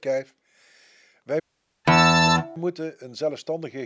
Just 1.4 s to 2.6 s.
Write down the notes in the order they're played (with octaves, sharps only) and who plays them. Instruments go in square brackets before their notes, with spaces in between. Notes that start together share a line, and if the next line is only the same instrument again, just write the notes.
[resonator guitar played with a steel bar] E2 [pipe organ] A5 E6